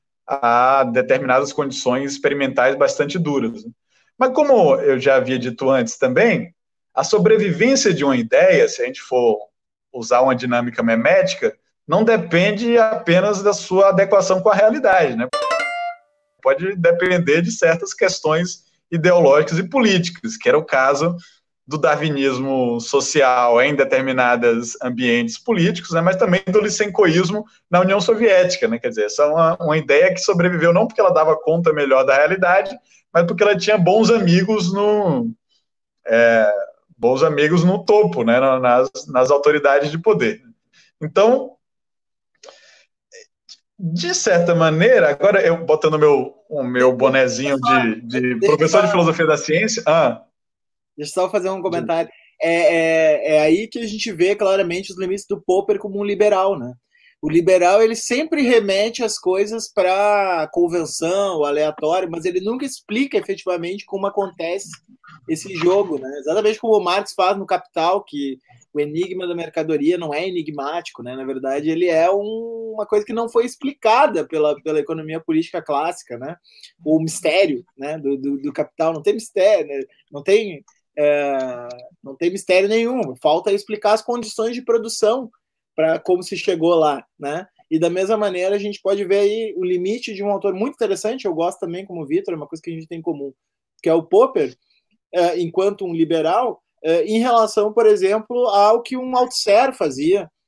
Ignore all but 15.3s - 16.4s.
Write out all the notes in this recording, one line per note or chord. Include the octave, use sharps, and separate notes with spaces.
D5
C5
E5
F5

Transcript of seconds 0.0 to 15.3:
a determinadas condições experimentais bastante duras. Mas como eu já havia dito antes também, a sobrevivência de uma ideia, se a gente for usar uma dinâmica memética, não depende apenas da sua adequação com a realidade, né?